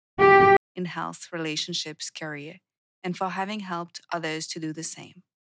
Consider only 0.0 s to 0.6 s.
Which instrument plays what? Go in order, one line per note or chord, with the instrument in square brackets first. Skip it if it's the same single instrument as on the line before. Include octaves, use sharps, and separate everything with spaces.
[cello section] G4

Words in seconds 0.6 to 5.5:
in health, relationships, career, and for having helped others to do the same.